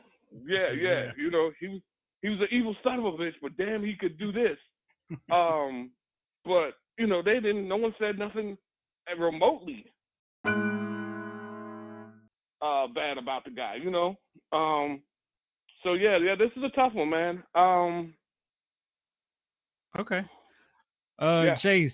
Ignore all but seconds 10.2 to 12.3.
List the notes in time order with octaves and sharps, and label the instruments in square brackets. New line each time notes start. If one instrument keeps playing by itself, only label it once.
[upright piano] A2 G#3 F#6 D7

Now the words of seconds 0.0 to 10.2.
Yeah, yeah. Yeah. You know, he was he was an evil son of a bitch, but damn, he could do this. um, but you know, they didn't. No one said nothing remotely